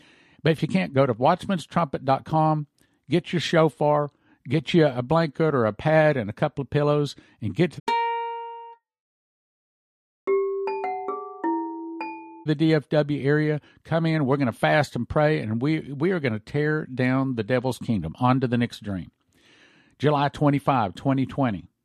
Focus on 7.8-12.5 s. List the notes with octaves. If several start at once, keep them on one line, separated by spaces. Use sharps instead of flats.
A#4
G4
A5
F#5
G#4
E4
A5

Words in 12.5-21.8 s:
the DFW area. Come in. We're going to fast and pray, and we, we are going to tear down the devil's kingdom. On to the next dream. July 25, 2020.